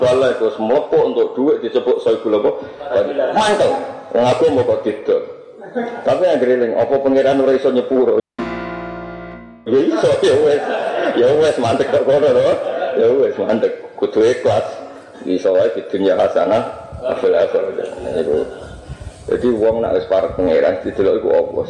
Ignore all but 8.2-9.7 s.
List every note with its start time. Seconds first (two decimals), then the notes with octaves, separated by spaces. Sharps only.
8.39 A#1 A#2 E4 F4